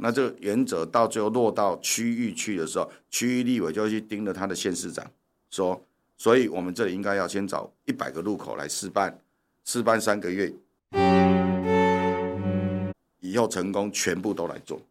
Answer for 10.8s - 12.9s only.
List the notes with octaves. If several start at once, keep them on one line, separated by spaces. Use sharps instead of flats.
F#2 F#3 G4
F#2 F#3 A4
G2 F#3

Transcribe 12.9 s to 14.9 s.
以后成功，全部都来做。